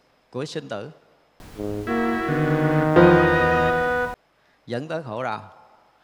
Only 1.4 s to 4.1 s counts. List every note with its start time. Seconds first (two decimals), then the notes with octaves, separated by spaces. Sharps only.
1.57 G#2
1.87 A#3 E4 F#4
2.28 D3 D#3 B3
2.96 E2 F3 B3 B4 D#5 A#5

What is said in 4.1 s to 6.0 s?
dẫn tới khổ đau